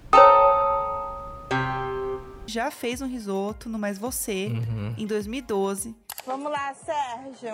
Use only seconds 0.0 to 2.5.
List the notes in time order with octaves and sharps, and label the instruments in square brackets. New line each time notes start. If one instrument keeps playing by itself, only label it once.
[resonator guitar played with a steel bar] A4 A5 A#5 [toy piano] C#5 G5 [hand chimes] D#6
[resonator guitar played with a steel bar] C3 G4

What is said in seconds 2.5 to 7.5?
já fez um risoto no Mais Você, Uhum. em 2012. Vamos lá, Sérgio.